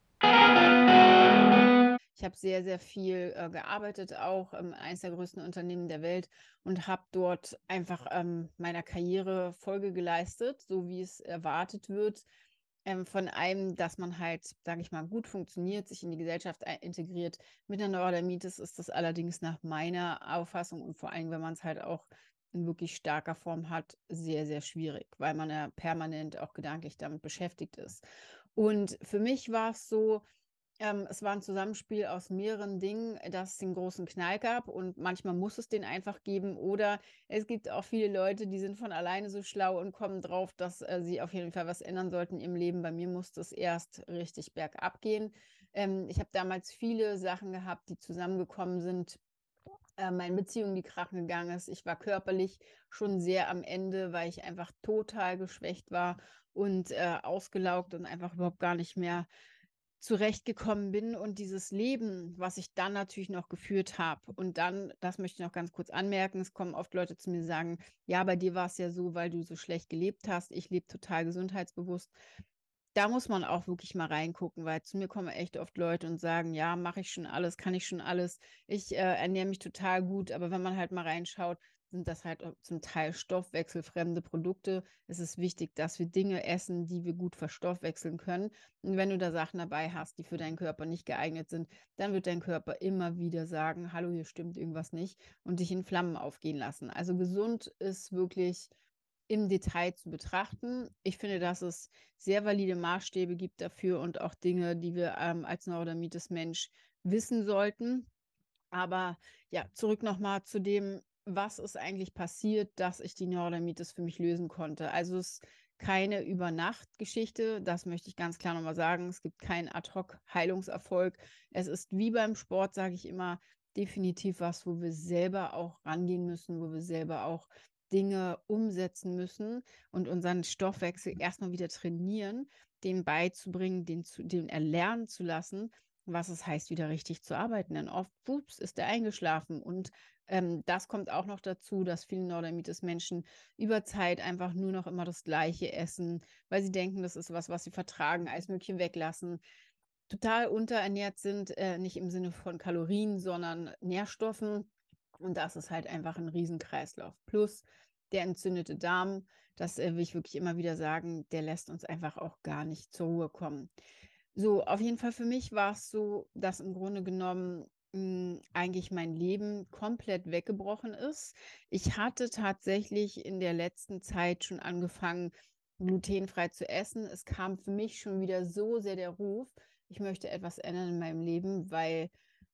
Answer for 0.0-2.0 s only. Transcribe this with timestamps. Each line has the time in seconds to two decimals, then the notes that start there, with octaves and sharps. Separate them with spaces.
0.23 B3 G#4
0.33 A#4
0.41 G#4
0.56 B3 F4
0.88 G#3 F#4
1.20 B3
1.52 B3